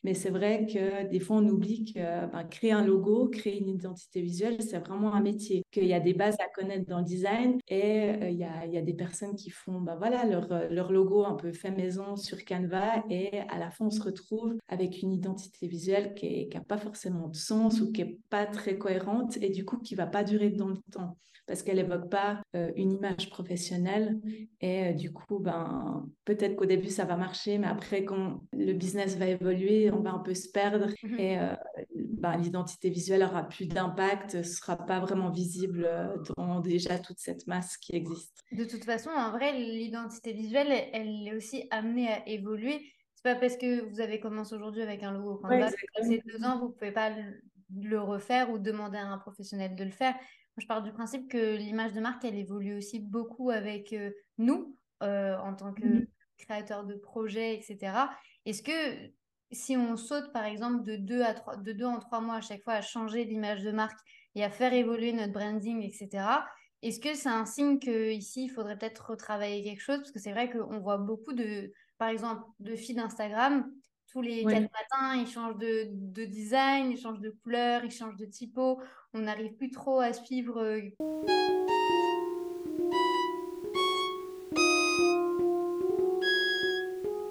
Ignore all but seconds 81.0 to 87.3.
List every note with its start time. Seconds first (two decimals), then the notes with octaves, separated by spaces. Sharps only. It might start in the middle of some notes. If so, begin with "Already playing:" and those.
Already playing: D#4
81.23 G#4
81.28 F#4 G#5
81.49 F#4
81.69 G#4 A#5
81.90 F4
82.66 D#4
82.79 F4
82.92 F#4 B5
83.64 G#4
83.75 F#4 C#6
84.52 D#4
84.57 F4 D#6
84.99 F4
85.39 F4
85.81 F#4
85.90 G#4
85.99 F#4
86.22 G#6
86.63 F#4
87.04 G#4